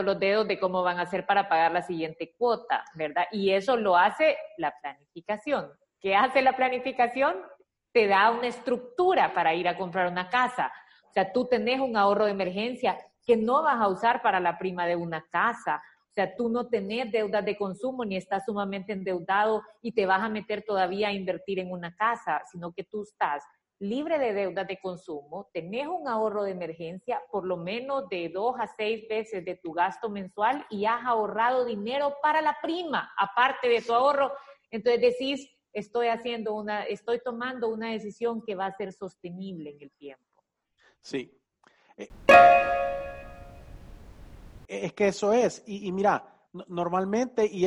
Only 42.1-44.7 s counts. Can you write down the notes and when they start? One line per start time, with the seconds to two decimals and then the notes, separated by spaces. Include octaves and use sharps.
42.29 C#5 D#5 F5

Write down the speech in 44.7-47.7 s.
e, es que eso es. Y, mira, normalmente, y